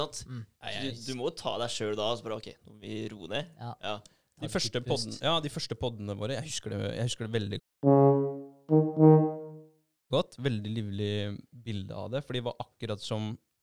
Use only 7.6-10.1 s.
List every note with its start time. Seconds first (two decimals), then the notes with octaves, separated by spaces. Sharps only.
7.84 C#3
8.71 D#3
8.99 D#3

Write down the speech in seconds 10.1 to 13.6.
godt. Veldig livlig bilde av det. For det var akkurat som